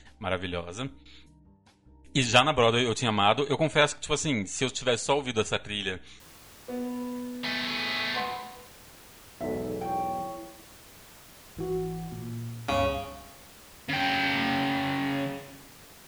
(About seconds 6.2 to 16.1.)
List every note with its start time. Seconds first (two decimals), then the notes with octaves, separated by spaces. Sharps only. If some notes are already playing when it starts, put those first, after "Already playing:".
6.68 B3
7.44 A3 G#4
8.14 B4 F#5 C6
9.41 B1 E2 G#2 A4 E5
9.81 E4 C#5 G5 C#6
11.56 G#1 E3 F#4
12.12 A#2
12.69 C#2 G2 C#3
13.89 C#3 G5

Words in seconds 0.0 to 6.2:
Maravilhosa. E já na Broadway eu tinha amado. Eu confesso que, tipo assim, se eu tivesse só ouvido essa trilha